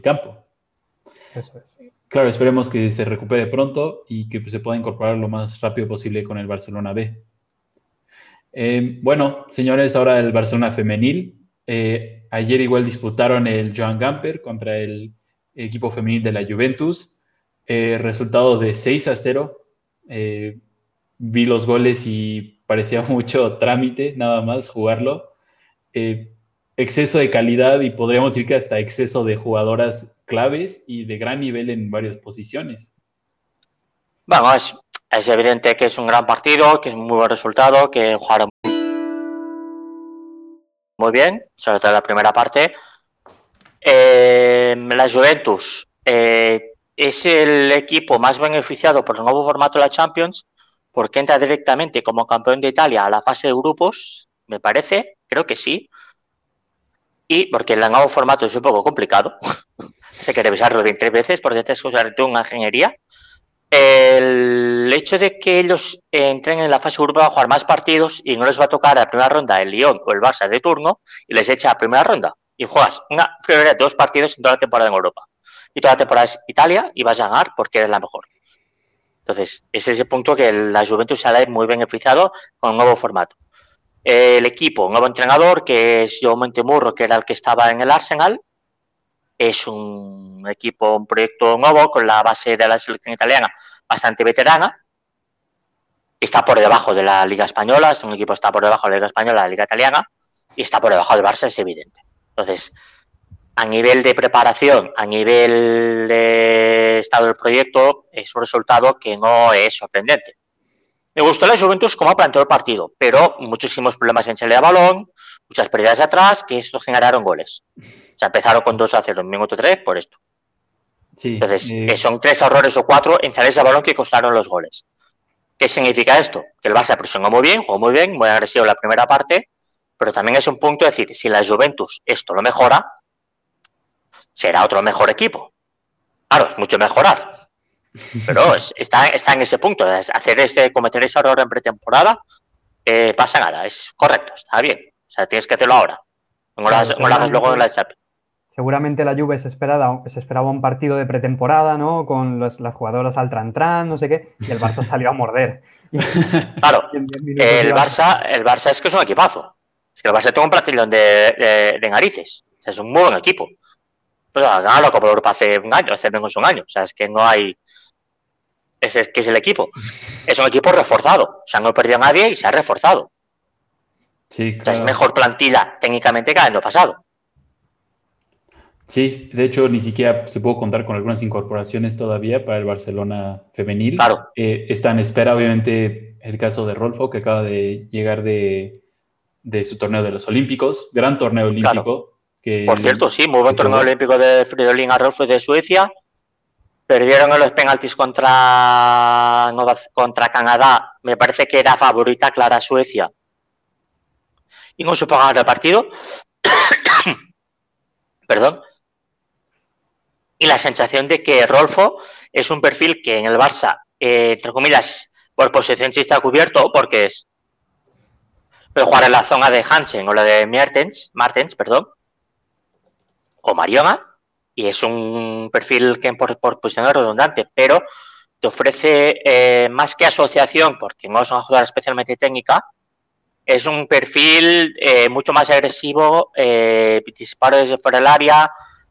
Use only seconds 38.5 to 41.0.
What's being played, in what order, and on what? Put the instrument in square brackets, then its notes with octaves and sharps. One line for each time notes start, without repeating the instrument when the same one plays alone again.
[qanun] D4 E4 B4 B5